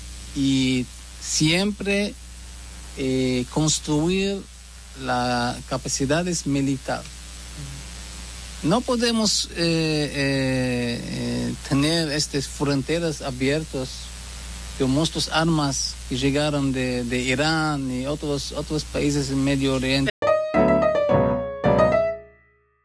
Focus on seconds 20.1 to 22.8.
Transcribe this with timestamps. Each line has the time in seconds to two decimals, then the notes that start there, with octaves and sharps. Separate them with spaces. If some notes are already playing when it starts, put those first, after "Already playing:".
20.22 D5
20.27 D#5
20.54 D2 D3 F#3 B3 E5
20.68 E5
20.82 D#5
20.95 D5
21.09 C#2 B2 F#3 B3 C#5
21.64 C#2 B2 F#3 B3 D5
21.79 D#5
21.92 E5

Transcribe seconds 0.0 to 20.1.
y siempre eh, construir las capacidades militares. No podemos eh, eh, tener estas fronteras abiertas con muchas armas que llegaron de, de Irán y otros otros países en Medio Oriente.